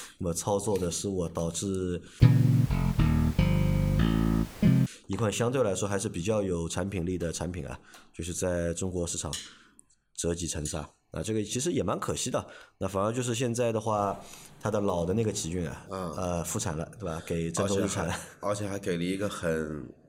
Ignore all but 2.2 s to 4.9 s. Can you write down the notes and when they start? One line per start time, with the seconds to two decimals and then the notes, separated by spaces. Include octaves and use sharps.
2.21 G2 A#2 C#3 E3
2.69 F1
2.98 D#1 D#2
3.38 G1 F3
3.99 A1
4.62 C3 F3 G#3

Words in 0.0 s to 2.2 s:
那么操作的失误啊导致